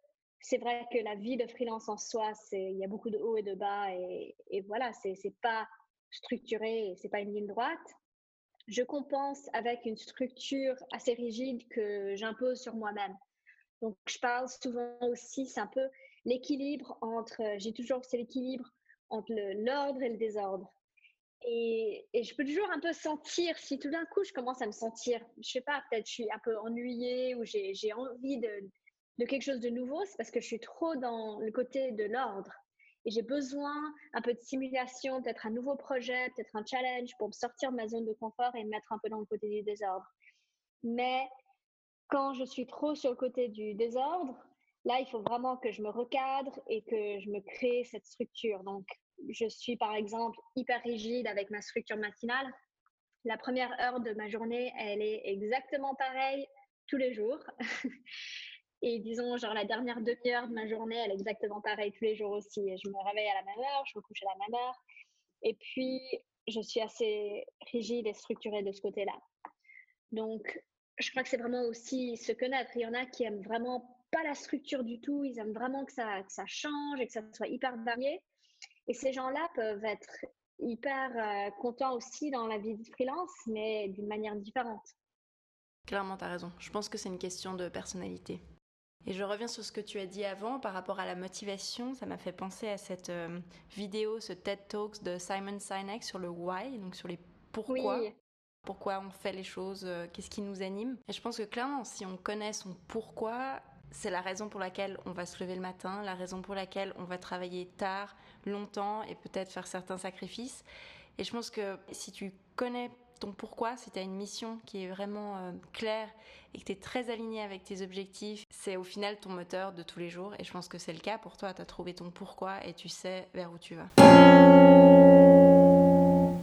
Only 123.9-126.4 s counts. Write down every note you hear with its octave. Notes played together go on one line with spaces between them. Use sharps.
F2 C#4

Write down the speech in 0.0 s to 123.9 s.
c'est vrai que la vie de freelance en soi, il y a beaucoup de haut et de bas et, et voilà, c'est pas structuré, c'est pas une ligne droite je compense avec une structure assez rigide que j'impose sur moi-même. Donc, je parle souvent aussi, c'est un peu l'équilibre entre, j'ai toujours, c'est l'équilibre entre l'ordre et le désordre. Et, je peux toujours un peu sentir, si tout d'un coup je commence à me sentir, je sais pas, peut-être je suis un peu ennuyée ou j'ai envie de, de quelque chose de nouveau, c'est parce que je suis trop dans le côté de l'ordre et j'ai besoin un peu de simulation, peut-être un nouveau projet, peut-être un challenge pour me sortir de ma zone de confort et me mettre un peu dans le côté du désordre. Mais quand je suis trop sur le côté du désordre, là, il faut vraiment que je me recadre et que je me crée cette structure. Donc, je suis par exemple hyper rigide avec ma structure matinale. La première heure de ma journée, elle est exactement pareille tous les jours. Et disons, genre la dernière demi-heure de ma journée, elle est exactement pareille tous les jours aussi. je me réveille à la même heure, je me couche à la même heure. Et puis, je suis assez rigide et structurée de ce côté-là. Donc, je crois que c'est vraiment aussi se connaître. Il y en a qui aiment vraiment pas la structure du tout. Ils aiment vraiment que ça, change et que ça soit hyper varié. Et ces gens-là peuvent être hyper euh, contents aussi dans la vie de freelance, mais d'une manière différente. Clairement, tu as raison. Je pense que c'est une question de personnalité. Et je reviens sur ce que tu as dit avant par rapport à la motivation. Ça m'a fait penser à cette euh, vidéo, ce TED Talks de Simon Sinek sur le why, donc sur les pourquoi. Pourquoi on fait les choses, euh, qu'est-ce qui nous anime. Et je pense que clairement, si on connaît son pourquoi, c'est la raison pour laquelle on va se lever le matin, la raison pour laquelle on va travailler tard, longtemps et peut-être faire certains sacrifices. Et je pense que si tu connais ton pourquoi, si tu as une mission qui est vraiment euh, claire et que tu es très aligné avec tes objectifs, c'est au final ton moteur de tous les jours. Et je pense que c'est le cas pour toi. Tu as trouvé ton pourquoi et tu sais vers où tu vas.